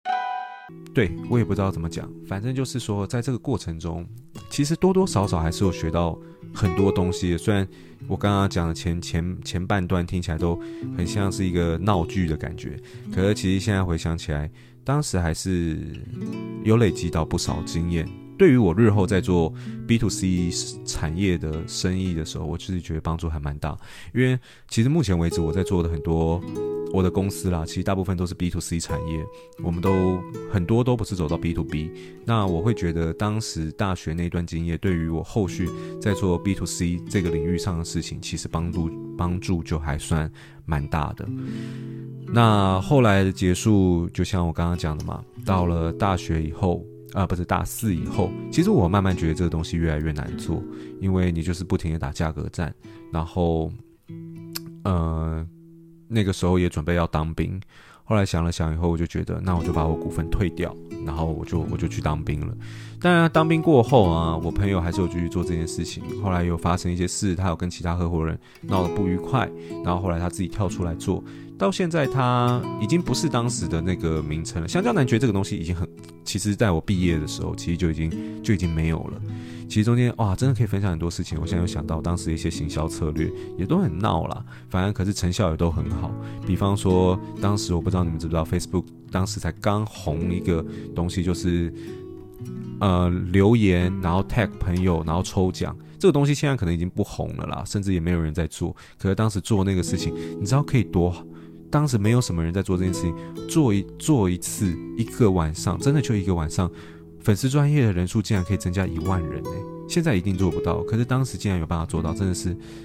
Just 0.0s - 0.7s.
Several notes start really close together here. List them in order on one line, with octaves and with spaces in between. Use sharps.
F#5 G5 B4